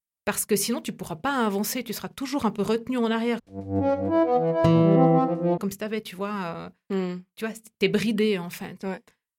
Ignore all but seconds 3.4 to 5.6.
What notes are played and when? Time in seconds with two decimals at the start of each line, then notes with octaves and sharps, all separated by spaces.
3.49 G2
3.63 G2
3.78 C#4
3.92 G2
4.07 E4
4.21 B3
4.35 E3
4.50 E4
4.64 A#2 E3
4.80 G3
4.94 C4
5.09 C4
5.23 F3
5.37 F3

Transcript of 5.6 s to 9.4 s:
comme si tu avais, tu vois, euh, Hmm. tu vois, t'es bridé en fait. Ouais.